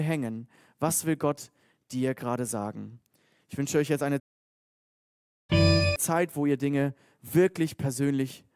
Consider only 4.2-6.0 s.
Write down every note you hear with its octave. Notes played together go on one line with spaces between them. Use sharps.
F1 F#2 D3 E3 D5 D#7